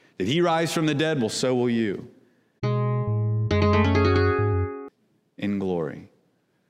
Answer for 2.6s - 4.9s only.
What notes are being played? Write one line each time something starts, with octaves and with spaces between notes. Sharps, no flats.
B2 G#3
A2
F#2 G#3
G#3
A3
C#4
G#4
F#4
G#4
G#2
F#2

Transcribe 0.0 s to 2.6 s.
Did he rise from the dead? Well, so will you